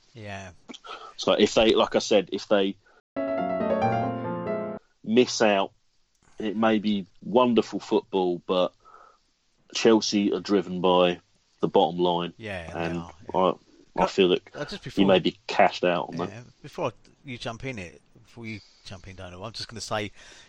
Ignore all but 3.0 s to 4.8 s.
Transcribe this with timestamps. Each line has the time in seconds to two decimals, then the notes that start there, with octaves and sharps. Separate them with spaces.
3.16 C#4 E5
3.28 E5
3.38 F#3 F5
3.49 E5
3.60 A3 D#5
3.70 C#5
3.82 A#2 G5
3.92 F5
4.02 C4
4.24 F3
4.46 G#3 E5